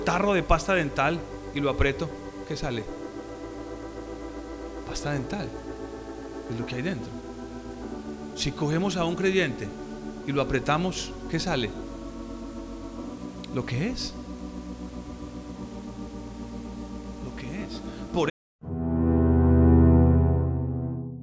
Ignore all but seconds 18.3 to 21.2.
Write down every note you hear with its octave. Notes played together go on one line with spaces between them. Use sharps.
E2 C3